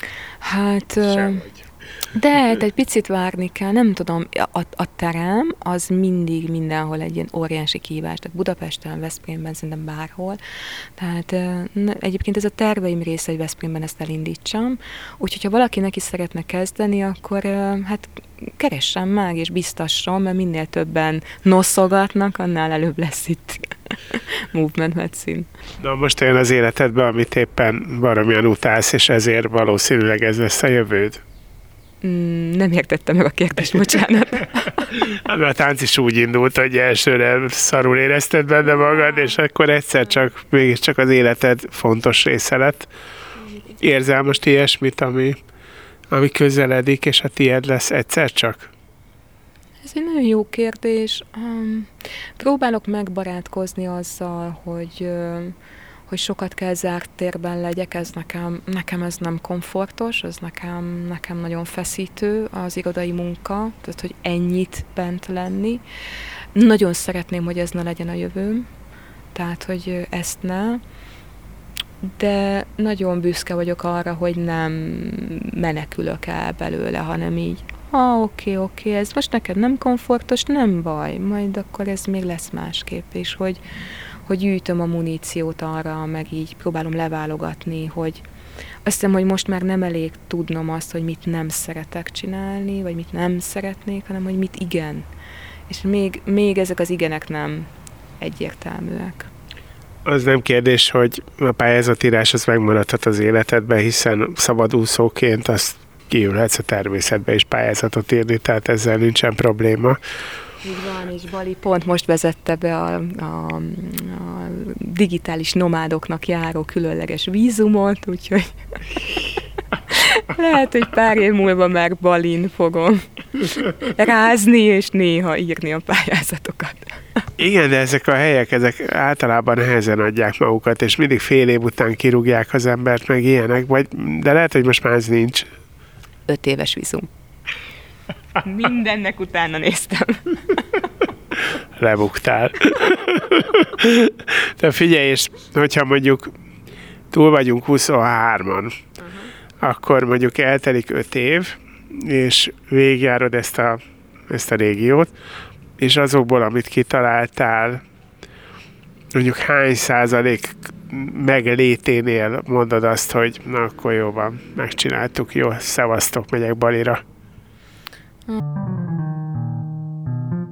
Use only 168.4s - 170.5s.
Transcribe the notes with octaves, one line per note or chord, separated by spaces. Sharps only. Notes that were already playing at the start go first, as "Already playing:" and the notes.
Already playing: D3
G3
B2 F#3
F3
E3
D#3
A#2
B2
F3